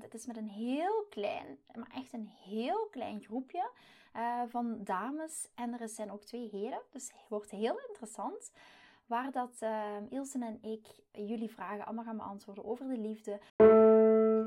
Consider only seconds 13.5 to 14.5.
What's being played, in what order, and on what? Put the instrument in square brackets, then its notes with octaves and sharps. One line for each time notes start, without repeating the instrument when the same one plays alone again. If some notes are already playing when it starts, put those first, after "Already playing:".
[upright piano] A3